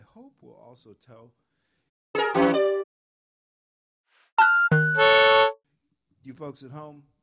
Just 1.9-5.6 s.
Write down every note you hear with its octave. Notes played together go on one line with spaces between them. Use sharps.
G#4 A#4
F2 E3 G4
D5
A5 F6 F#6
D#3 F#6
A4 C#5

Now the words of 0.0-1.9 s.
hope will also tell